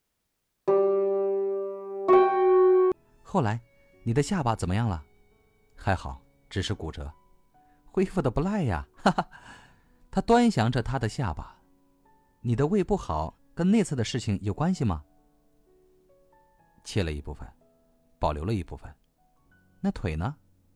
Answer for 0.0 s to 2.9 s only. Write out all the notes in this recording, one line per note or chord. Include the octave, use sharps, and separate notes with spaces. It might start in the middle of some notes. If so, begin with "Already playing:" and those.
G3
F#4 G5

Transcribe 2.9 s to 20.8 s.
：“后来，你的下巴怎么样了？”“还好，只是骨折，恢复的不赖呀。”哈哈。他端详着他的下巴。“你的胃不好跟那次的事情有关系吗？”“切了一部分，保留了一部分。”“那腿呢